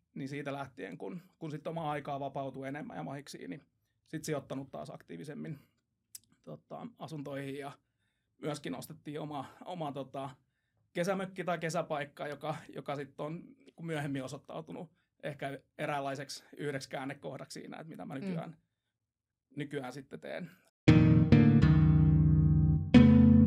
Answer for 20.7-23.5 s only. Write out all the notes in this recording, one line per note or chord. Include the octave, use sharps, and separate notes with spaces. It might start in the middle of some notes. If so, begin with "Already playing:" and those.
F1 F2 A#2 D#3
A2 D3 A#3
C#2 F#2 D#3
F2 C#3 A3 B3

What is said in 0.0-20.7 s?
niin siitä lähtien, kun, kun sitten oma aikaa vapautui enemmän ja mahiksi, niin sitten sijoittanut taas aktiivisemmin tota, asuntoihin ja myöskin ostettiin oma, oma tota, kesämökki tai kesäpaikka, joka, joka sitten on myöhemmin osoittautunut ehkä eräänlaiseksi yhdeksi käännekohdaksi siinä, että mitä mä nykyään, mm. nykyään sitten teen.